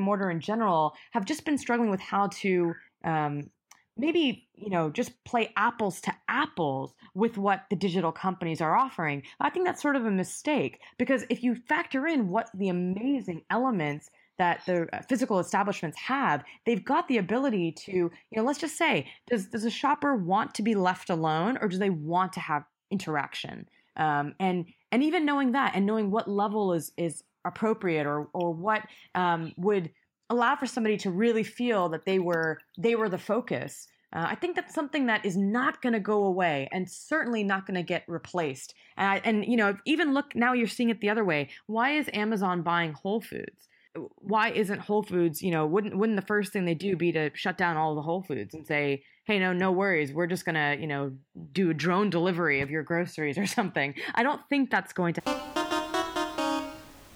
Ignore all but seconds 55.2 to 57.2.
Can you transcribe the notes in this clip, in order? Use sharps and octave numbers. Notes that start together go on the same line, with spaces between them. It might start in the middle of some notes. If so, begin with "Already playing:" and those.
C4 D4
D#4 F4
D#4 F4
E4 F#4
D#4 F4
C#4 D#4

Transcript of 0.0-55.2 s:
mortar in general, have just been struggling with how to um, maybe you know just play apples to apples with what the digital companies are offering. I think that's sort of a mistake because if you factor in what the amazing elements that the uh, physical establishments have they've got the ability to you know let's just say does does a shopper want to be left alone or do they want to have interaction? Um, and and even knowing that and knowing what level is is appropriate or or what um, would allow for somebody to really feel that they were they were the focus. Uh, I think that's something that is not going to go away and certainly not going to get replaced. I, and you know, even look now, you're seeing it the other way. Why is Amazon buying Whole Foods? Why isn't Whole Foods, you know, wouldn't wouldn't the first thing they do be to shut down all the Whole Foods and say, "Hey, no, no worries. We're just going to, you know, do a drone delivery of your groceries or something." I don't think that's going to